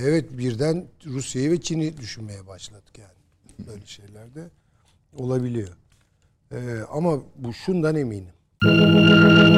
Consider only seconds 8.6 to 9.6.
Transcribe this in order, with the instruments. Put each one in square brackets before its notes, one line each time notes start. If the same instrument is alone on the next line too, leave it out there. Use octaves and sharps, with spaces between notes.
[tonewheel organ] G#2 E3 G#3 F6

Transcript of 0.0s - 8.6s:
Evet birden Rusya'yı ve Çin'i düşünmeye başladık yani. Böyle şeyler de olabiliyor. Ee, ama bu şundan eminim.